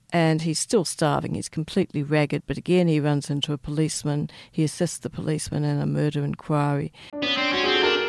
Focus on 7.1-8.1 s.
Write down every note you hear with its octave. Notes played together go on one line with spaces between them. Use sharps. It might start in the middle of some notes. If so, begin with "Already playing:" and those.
D4
B3 C#4
C4 D4
C#4 F#4
C4 G#4
A4
D4 A#4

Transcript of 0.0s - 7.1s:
And he's still starving, he's completely ragged, but again he runs into a policeman. He assists the policeman in a murder inquiry,